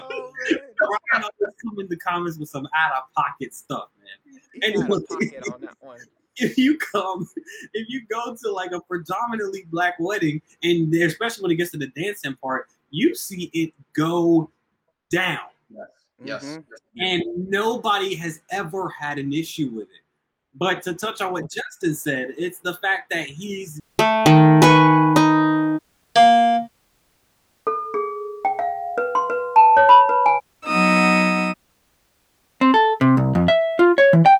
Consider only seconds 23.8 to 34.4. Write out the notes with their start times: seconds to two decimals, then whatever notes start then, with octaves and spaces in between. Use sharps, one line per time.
23.99 A3
24.26 D#3
24.62 B4 G#5 C#6
25.16 D#4
26.16 A#3
27.67 A4
27.94 G#4
28.45 G5
28.59 F5
28.98 B4
29.15 C6
29.30 B4
29.56 A5
29.77 C#5
29.89 B5
30.09 B4
30.26 G#5
30.66 F#3 B3 D#4 D#6 E6
32.61 C4
32.74 A4
33.01 C3
33.17 C2
33.35 F2
33.48 E5
33.79 F4
33.98 C#5
34.13 E3
34.26 G5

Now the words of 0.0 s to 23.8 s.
Oh, man. in the comments with some out of pocket stuff, man. Anyway, pocket on that one. If you come, if you go to like a predominantly black wedding, and especially when it gets to the dancing part, you see it go down. Yes. Yes. Mhm. And nobody has ever had an issue with it. But to touch on what Justin said, it's the fact that he's